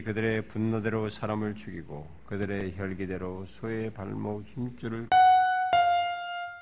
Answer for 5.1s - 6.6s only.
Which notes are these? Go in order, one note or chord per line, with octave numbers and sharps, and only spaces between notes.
F#5
F5